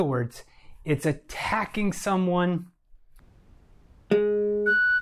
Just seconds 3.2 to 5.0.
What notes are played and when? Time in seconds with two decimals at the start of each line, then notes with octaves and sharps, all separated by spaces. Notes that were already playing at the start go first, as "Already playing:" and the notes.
4.11 G#3
4.66 F#6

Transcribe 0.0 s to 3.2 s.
words, it's attacking someone